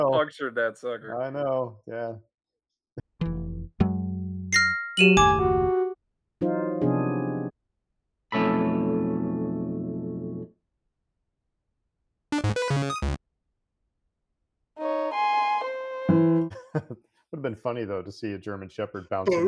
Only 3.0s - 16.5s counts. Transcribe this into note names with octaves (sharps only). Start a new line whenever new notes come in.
F1 E3
F#2 F#3 G#3
F6 A#6 C7
F#3 G4 D#7 F#7
F#1 D#2 A2 G#5 D6
F#4
E3 F#3 D#4 F4 C5
C3 F3 B3 D4 G#4
B1 F2 A3 C#4 A4 B5
D4
G#2
B4
C#3
D#6
C#2
D#4 C#5
G#5 C6
C5
E3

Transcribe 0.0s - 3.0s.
have punctured that sucker. I know. Yeah.